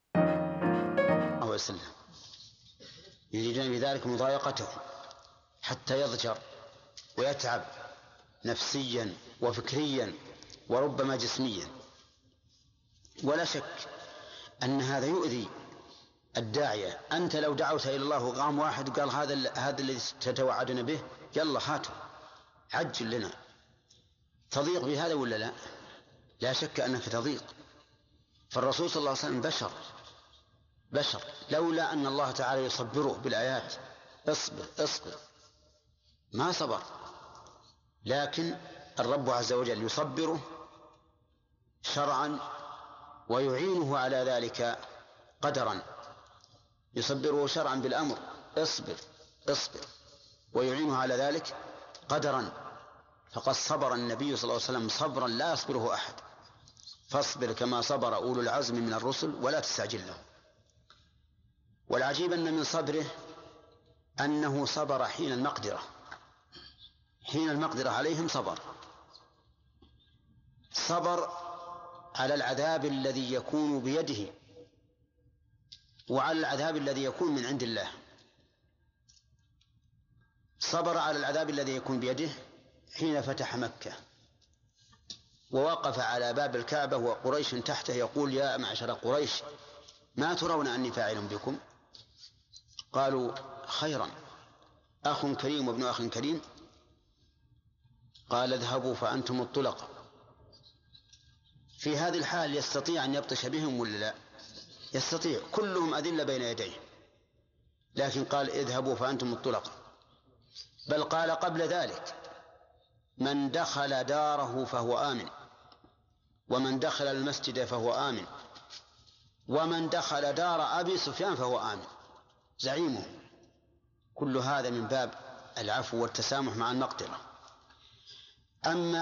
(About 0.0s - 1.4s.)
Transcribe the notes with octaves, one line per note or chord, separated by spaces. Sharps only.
F2 D#3 C#4 D#5
G#2 F3 A#3 C#4 F4
C#5
F2 D#3 A#3 D#5